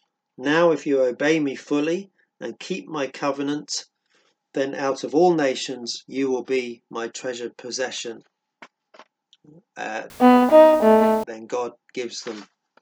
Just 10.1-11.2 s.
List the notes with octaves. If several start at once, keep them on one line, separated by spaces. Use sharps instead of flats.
B3
D#4
A3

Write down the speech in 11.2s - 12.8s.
then God gives them